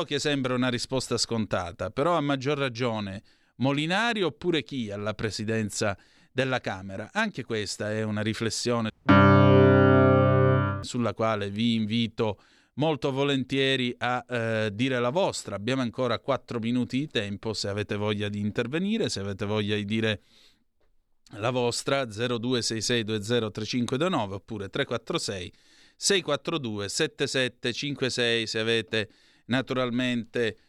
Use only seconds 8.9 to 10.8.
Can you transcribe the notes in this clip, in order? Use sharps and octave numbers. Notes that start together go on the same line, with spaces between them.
G2 C3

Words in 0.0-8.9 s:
che sembra una risposta scontata, però a maggior ragione Molinari oppure chi alla presidenza della Camera? Anche questa è una riflessione